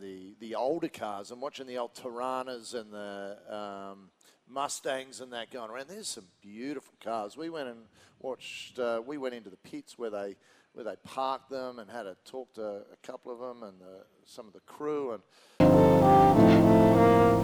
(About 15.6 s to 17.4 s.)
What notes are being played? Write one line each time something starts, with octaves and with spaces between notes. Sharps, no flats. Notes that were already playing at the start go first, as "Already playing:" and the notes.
Already playing: G2 D3 F3 C4 D#4
A4
G4
A2 F3 A3 C4 D#4
A3
A#3